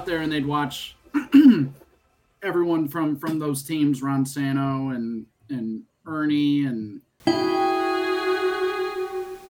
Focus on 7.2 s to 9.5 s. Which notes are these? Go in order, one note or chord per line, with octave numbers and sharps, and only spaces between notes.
E4 F#4 G#4 G5